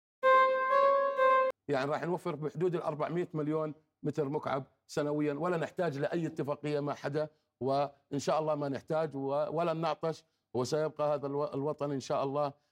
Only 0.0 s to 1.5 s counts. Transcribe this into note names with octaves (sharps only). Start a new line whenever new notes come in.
C5
C#5
C5